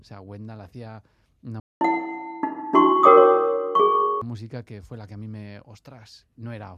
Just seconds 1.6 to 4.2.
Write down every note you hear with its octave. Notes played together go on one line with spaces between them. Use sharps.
E4 F#5
D#4
D4 E4 F#4 C6 C#6
F#4 A#4 C#5 G5 D6 D#6
C#5
G#4 C#6